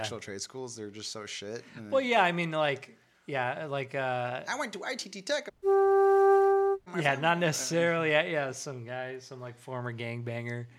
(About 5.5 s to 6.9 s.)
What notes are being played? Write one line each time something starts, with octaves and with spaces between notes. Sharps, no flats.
G4